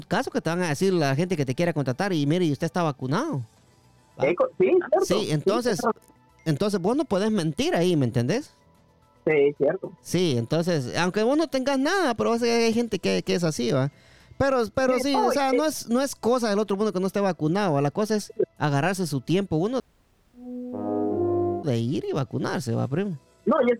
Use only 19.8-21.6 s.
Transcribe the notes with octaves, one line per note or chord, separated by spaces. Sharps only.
B3
G#2
G2 F4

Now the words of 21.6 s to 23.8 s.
de ir y vacunarse, ¿va, primo? No, y es